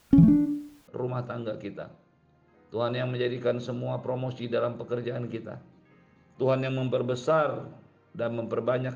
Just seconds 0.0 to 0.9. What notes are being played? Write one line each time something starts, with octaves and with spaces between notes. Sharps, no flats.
C#4
E3
A3
D4